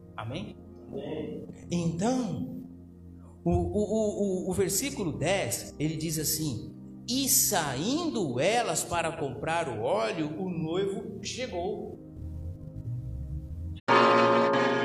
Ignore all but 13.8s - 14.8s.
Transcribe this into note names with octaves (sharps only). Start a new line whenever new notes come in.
A#2 C#3 F3 A#3
B2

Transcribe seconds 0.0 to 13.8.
Amém? Amém. Então, o, o, o, o versículo 10 ele diz assim: E saindo elas para comprar o óleo, o noivo chegou.